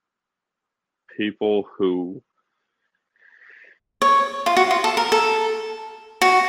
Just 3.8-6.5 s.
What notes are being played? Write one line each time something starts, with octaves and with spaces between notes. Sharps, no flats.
C#5
F4
F#4
F4
A4
A#4
A4
F#4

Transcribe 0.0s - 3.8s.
People who